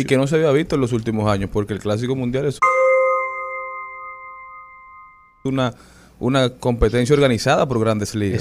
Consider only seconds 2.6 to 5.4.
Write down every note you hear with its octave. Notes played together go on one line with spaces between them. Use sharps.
G4 B4 C5 C6 D#6 C7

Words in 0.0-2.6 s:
Y que no se había visto en los últimos años, porque el Clásico Mundial es